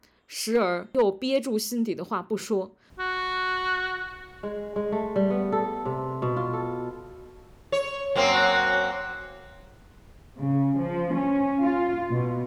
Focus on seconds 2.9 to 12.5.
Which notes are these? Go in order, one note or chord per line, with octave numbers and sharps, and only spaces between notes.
F#4
G#3
G#3
A3
G3
B3
A4
C3
B2
F4
A4
C#5
F#2 A#3 C4
F#4
C#3
F3
C#4
F4
B2